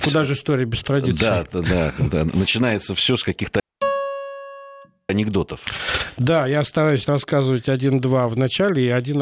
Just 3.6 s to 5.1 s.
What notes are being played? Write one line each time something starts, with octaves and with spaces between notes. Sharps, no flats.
C#5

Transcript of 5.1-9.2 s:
анекдотов. Да, я стараюсь рассказывать один-два в начале и один